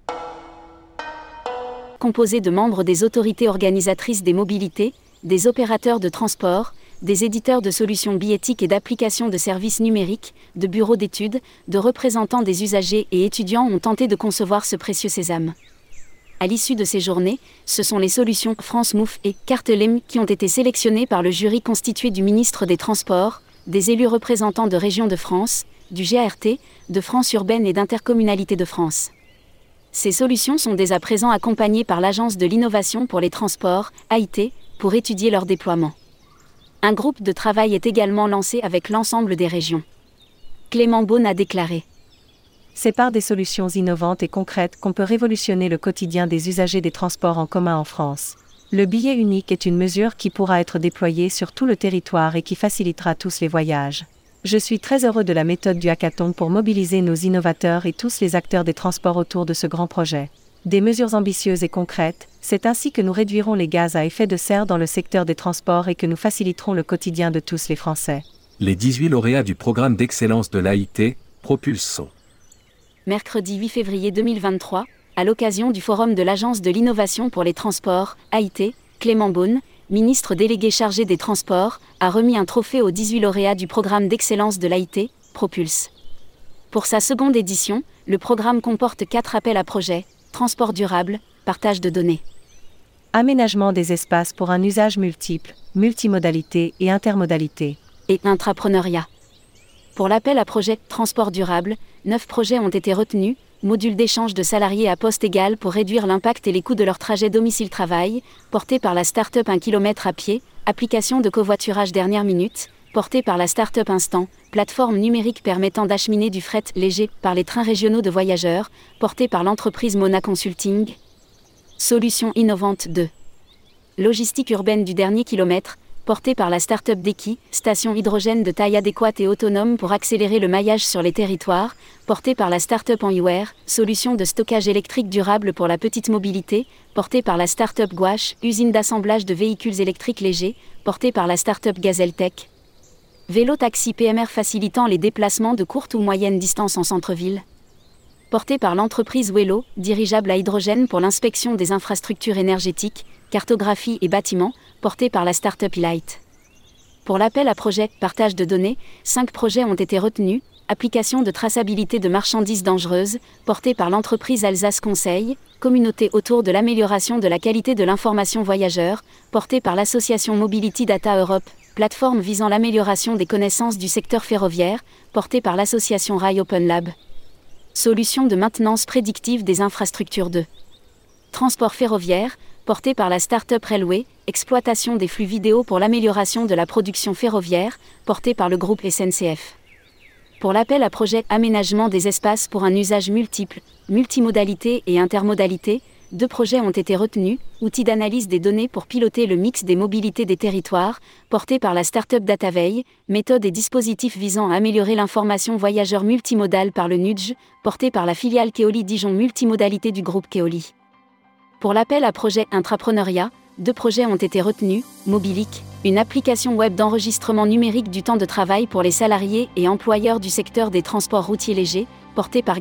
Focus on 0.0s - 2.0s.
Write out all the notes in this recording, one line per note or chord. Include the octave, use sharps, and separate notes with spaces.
E3
D#4
B3